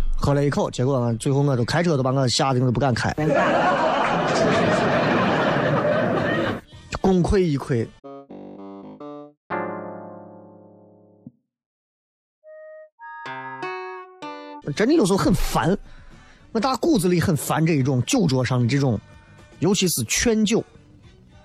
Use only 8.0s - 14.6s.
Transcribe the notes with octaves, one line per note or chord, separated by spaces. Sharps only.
C#3
G1
G2
G#1
D3
G#2 F3 F#3 G#3 D4 F4
D#5
A#5 D#6 G#6
C3
F#4
D4 B4